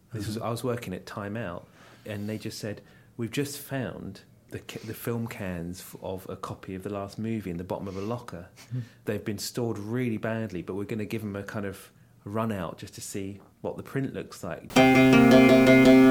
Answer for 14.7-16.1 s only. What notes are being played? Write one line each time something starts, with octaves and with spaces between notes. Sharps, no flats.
C3 G5
C3
A#3
C3
C3
C3
C3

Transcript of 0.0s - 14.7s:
This mm-hmm. was I was working at Time Out, and they just said, "We've just found." The, the film cans of a copy of the last movie in the bottom of a locker. They've been stored really badly, but we're going to give them a kind of run out just to see what the print looks like.